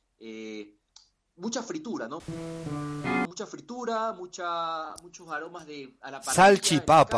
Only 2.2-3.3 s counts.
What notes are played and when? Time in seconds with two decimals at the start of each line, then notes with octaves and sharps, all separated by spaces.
2.28 E3
2.66 D3
3.04 C#3 F#3 B3 D4 F4 G#4